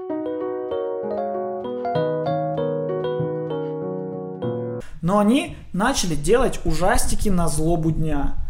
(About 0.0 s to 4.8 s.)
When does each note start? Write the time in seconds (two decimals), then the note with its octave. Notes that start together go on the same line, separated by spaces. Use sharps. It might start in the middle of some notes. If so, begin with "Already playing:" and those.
Already playing: F#4
0.10 D#4
0.26 B4
0.40 F#4
0.71 F#4 A#4 C#5
1.03 G#3
1.11 D#5
1.18 C#5 F5
1.34 F#4
1.64 B3 B4
1.85 F5
1.95 D#3 B4 D#5
2.26 D#3 C#5 F5
2.57 B3 A#4 C#5
2.89 F#4
3.04 B4
3.19 D#3
3.50 C#4 A#4
3.81 F#3
4.12 F#3
4.42 A#2 B4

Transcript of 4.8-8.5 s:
но они начали делать ужастики на злобу дня.